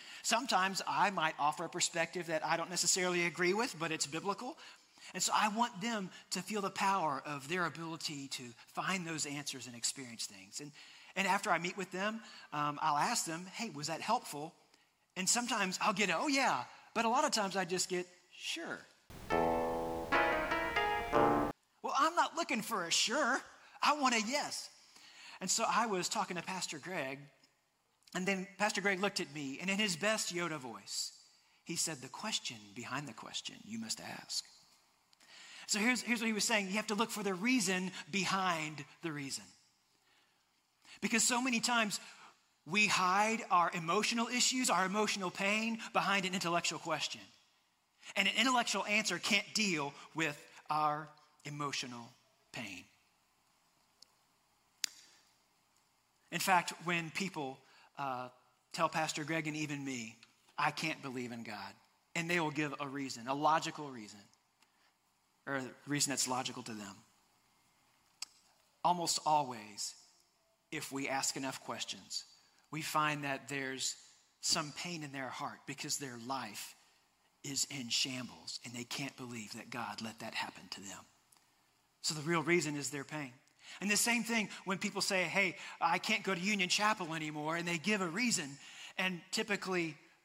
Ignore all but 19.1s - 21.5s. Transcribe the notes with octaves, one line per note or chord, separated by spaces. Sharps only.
E2 A4
C#4 E4 F4 A#4 B4 D#5
D#4
E4 A#4
G#4 A#4 F5
D2 A#2 D3